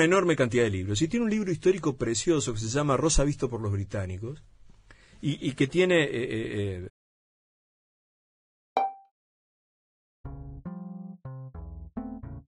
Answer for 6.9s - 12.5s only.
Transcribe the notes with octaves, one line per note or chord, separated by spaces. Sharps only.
G5
D1 B1 C#3
F3 G3
C3
B1 E2
D#1 A3 B3 C4
G1 D#2 A2 C#3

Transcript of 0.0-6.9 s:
enorme cantidad de libros. Y tiene un libro histórico precioso que se llama Rosa visto por los británicos. Y, y que tiene, eh, eh, eh,